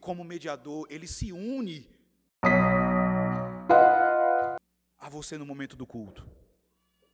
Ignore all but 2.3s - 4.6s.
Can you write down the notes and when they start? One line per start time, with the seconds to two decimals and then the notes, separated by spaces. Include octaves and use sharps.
2.43 B1 D#6 B6
3.69 F4 B4 D#5 F5 F#5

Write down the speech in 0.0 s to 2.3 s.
como mediador, ele se une